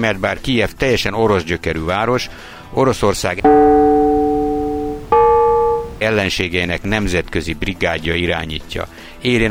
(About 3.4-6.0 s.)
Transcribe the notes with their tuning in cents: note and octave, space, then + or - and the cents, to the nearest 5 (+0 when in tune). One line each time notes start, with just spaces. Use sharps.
D4 +0 A4 +0 F#5 +40
A#4 +0 A5 -35 D6 -10